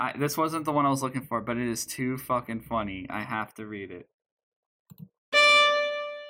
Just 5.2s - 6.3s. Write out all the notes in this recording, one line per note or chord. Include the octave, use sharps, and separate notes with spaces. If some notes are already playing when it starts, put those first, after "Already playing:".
D5